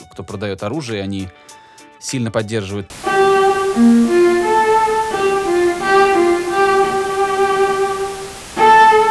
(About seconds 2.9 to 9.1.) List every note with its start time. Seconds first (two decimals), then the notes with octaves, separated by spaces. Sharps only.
3.05 G4
3.74 A#3
4.08 F4
4.44 A4
5.12 G4
5.47 F4
5.81 G4
6.16 F4
6.50 G4
6.85 G4
8.57 A4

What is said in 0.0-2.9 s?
кто продает оружие, они сильно поддерживают